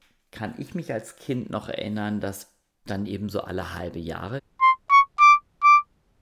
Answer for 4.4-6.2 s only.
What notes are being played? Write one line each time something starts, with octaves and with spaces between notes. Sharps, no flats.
C6
C#6
D6
D6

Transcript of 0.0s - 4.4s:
kann ich mich als Kind noch erinnern, dass dann eben so alle halbe Jahre